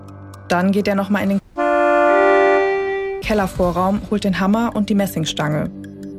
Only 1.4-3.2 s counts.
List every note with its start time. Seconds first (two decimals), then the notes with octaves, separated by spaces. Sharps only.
1.57 D4 F4
2.10 G4